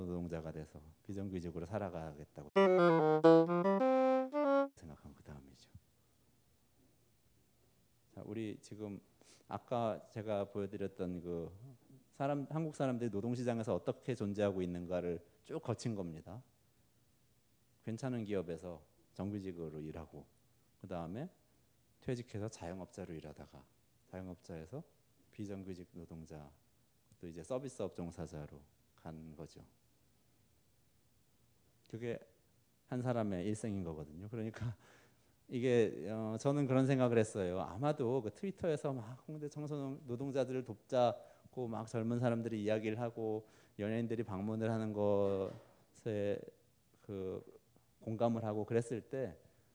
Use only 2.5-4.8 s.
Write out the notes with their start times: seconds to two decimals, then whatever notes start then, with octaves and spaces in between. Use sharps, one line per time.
2.56 G3
2.67 F#3
2.78 F3
2.89 E3
3.00 D#3
3.24 E3
3.48 F3
3.64 G3
3.80 C4
4.33 D4
4.44 C#4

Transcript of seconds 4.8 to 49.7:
생각한 그 다음이죠. 자, 우리 지금 아까 제가 보여드렸던 그 사람 한국 사람들이 노동시장에서 어떻게 존재하고 있는가를 쭉 거친 겁니다. 괜찮은 기업에서 정규직으로 일하고 그 다음에 퇴직해서 자영업자로 일하다가 자영업자에서 비정규직 노동자 또 이제 서비스업 종사자로 간 거죠. 그게 한 사람의 일생인 거거든요. 그러니까 이게 어, 저는 그런 생각을 했어요. 아마도 그 트위터에서 막 홍대 청소 노동자들을 돕자고 막 젊은 사람들이 이야기를 하고 연예인들이 방문을 하는 것에 그 공감을 하고 그랬을 때